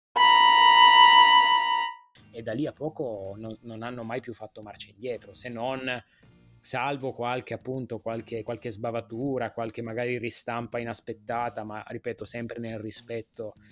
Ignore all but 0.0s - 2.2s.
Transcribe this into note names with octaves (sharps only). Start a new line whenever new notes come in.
A#5 B5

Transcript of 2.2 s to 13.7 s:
e da lì a poco non, non hanno mai più fatto marcia indietro, se non salvo qualche appunto qualche, qualche sbavatura, qualche magari ristampa inaspettata, ma ripeto sempre nel rispetto